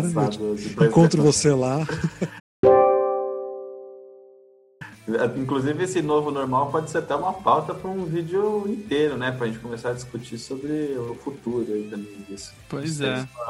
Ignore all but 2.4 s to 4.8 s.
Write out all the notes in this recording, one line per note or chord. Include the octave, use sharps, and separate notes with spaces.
G4 C5 D5